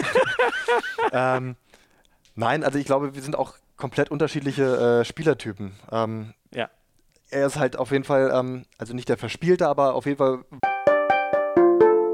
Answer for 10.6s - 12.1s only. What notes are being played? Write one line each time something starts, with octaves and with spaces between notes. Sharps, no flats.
G5
D5
G5
D5
F4
A4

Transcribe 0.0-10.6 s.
ähm, nein, also ich glaube, wir sind auch komplett unterschiedliche äh, Spielertypen. Ähm, ja. Er ist halt auf jeden Fall, ähm, also nicht der verspielte, aber auf jeden Fall